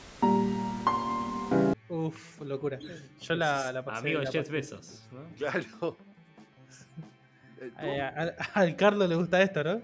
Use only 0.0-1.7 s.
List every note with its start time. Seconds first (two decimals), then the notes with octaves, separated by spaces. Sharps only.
0.22 A#2 G3 A#5
0.87 C6
1.51 C#3 E3 G3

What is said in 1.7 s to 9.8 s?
Uf, locura. Yo la, la pasé. Amigo la Jeff. Bezos. ¿no? Claro. Eh, al, al Carlos le gusta esto, ¿no?